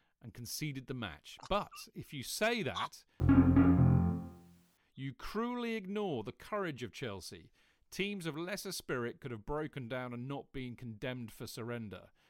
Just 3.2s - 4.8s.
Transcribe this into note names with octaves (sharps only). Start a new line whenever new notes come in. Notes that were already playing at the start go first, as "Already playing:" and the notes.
Already playing: F1
C#4
F2 C4
F2 C#4
C3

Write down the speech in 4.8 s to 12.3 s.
you cruelly ignore the courage of Chelsea. Teams of lesser spirit could have broken down and not been condemned for surrender.